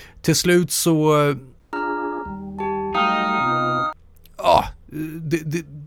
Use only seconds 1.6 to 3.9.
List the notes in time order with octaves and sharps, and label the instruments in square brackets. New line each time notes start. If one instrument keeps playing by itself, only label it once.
[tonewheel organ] D4 F4 G#4 [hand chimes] A#5 F6
[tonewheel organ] D#2 G3
[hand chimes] G4 A5
[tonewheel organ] F#3 G3 A3 [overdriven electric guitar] D#4 [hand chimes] F5 G5 [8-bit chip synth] D#6 F6
[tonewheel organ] C3 B3 F4